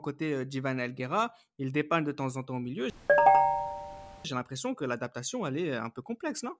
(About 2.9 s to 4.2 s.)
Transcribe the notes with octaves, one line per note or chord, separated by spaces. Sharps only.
D5
A#5
G5
A#5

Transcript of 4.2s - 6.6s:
J'ai l'impression que l'adaptation elle est un peu complexe, non?